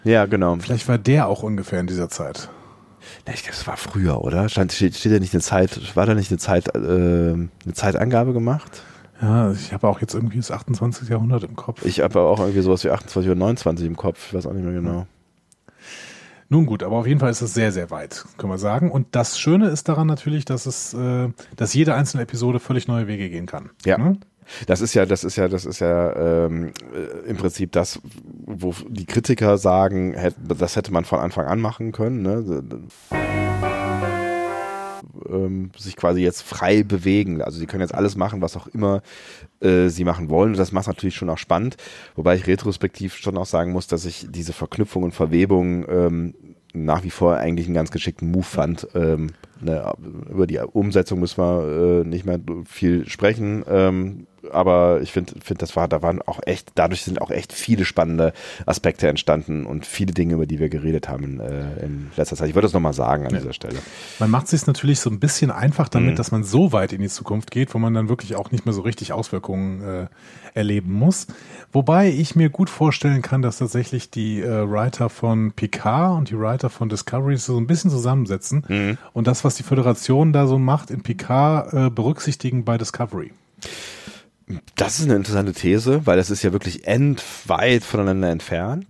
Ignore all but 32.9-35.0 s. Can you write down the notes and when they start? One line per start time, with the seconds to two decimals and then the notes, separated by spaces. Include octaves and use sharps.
33.12 G1 D#4 F#4
33.62 G2 F#4 D5
34.02 F4 C5
34.46 G3